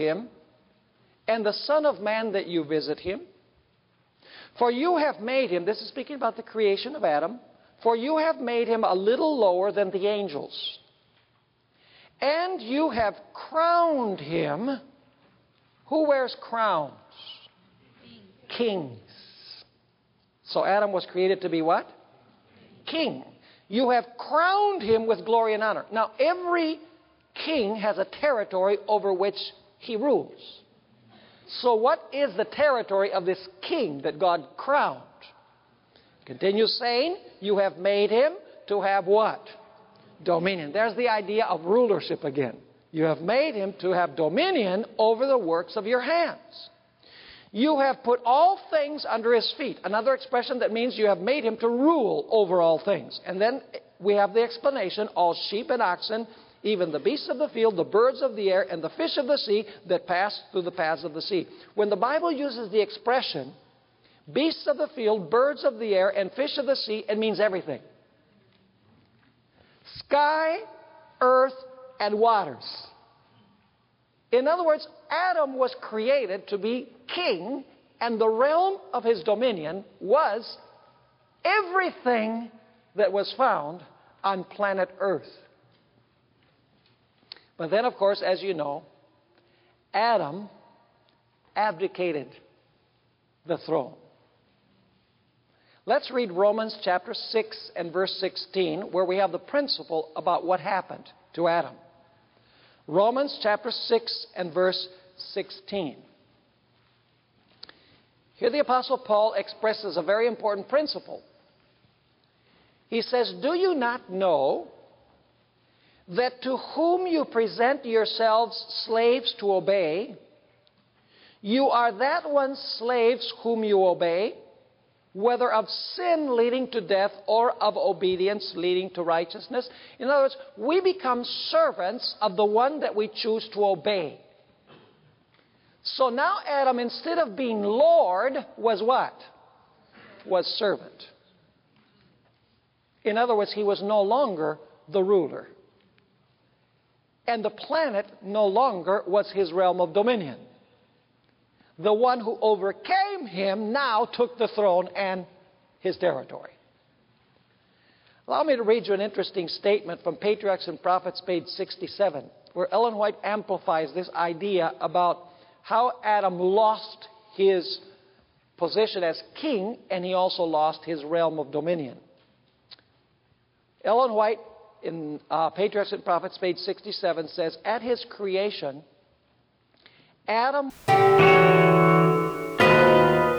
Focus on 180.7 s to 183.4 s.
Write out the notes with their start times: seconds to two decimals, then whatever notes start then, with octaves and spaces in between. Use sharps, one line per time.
180.88 D3 G4
181.19 E3 F#4 C#5
182.60 D#2 F4 F#4 B4 C5 D#5